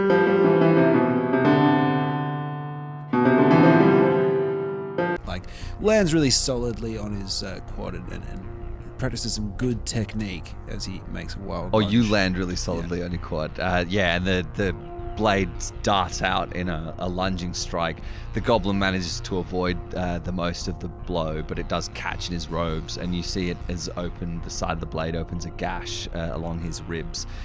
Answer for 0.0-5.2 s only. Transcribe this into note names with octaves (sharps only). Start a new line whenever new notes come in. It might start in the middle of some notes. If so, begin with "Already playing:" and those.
Already playing: G3
F3
G3
E3
E3
C3
B2
C3
D3
B2
C3
D3
E3
F3
G3
F3